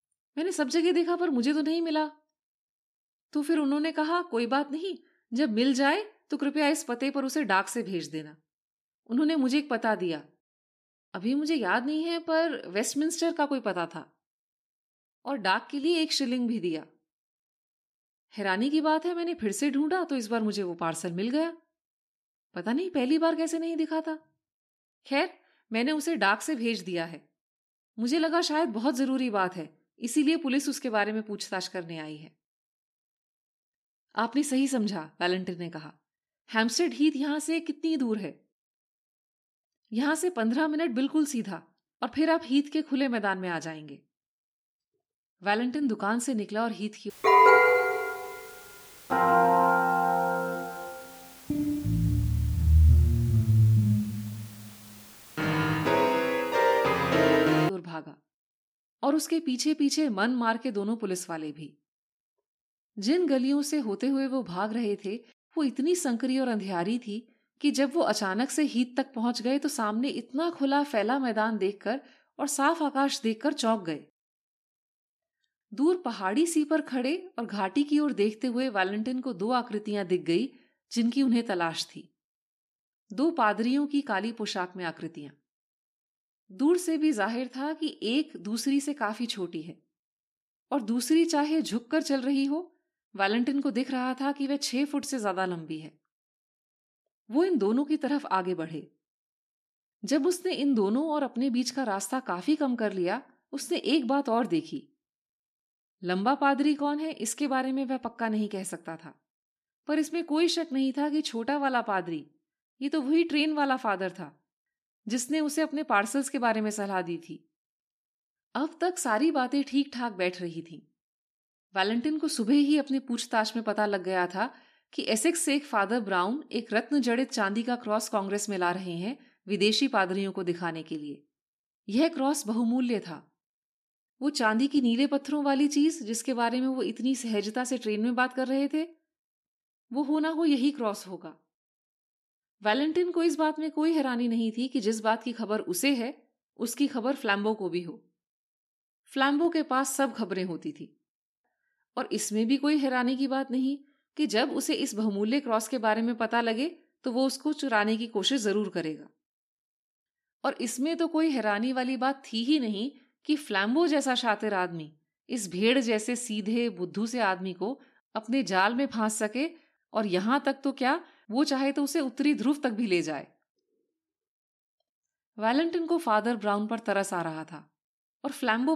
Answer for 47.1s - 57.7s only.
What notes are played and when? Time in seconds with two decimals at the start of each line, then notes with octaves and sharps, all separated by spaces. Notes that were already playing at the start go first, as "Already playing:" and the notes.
47.24 G4 A4 F5 F#5 B5
47.44 G#4 B4 F#5 G#5
49.10 F3 C4 A#4
51.50 D4
51.84 A1
52.06 D1
52.56 D#2
52.89 A#2
53.30 A2
53.77 G#3
55.37 A1 G2 D#3
55.85 C4 E4 G#4 B4 C#5 A#5
56.52 G4 A#4 C5 D5 A#5
56.84 F2 C#3 B5 D#6 C7
57.12 C4 D#4 E4 A4 A#4 C#5
57.46 D#3 F4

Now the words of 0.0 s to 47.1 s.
मैंने सब जगह देखा पर मुझे तो नहीं मिला। तो फिर उन्होंने कहा, कोई बात नहीं, जब मिल जाए तो कृपया इस पते पर उसे डाक से भेज देना। उन्होंने मुझे एक पता दिया। अभी मुझे याद नहीं है, पर वेस्टमिंस्टर का कोई पता था। और डाक के लिए एक शिलिंग भी दिया। हैरानी की बात है, मैंने फिर से ढूंढा तो इस बार मुझे वो पार्सल मिल गया। पता नहीं, पहली बार कैसे नहीं दिखा था। खैर, मैंने उसे डाक से भेज दिया है। मुझे लगा शायद बहुत ज़रूरी बात है, इसीलिए पुलिस उसके बारे में पूछताछ करने आई है। आपने सही समझा, वैलेंटिन ने कहा। हैमस्टेड हीथ यहाँ से कितनी दूर है? यहाँ से पंद्रह मिनट बिल्कुल सीधा, और फिर आप हीथ के खुले मैदान में आ जाएँगे। वैलेंटिन दुकान से निकला और हीथ की